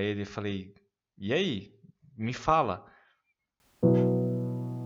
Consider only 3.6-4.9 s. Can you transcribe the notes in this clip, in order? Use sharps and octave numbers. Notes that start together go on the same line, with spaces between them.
B2 F#3 B3 E4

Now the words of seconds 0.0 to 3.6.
ele e falei: E aí? Me fala.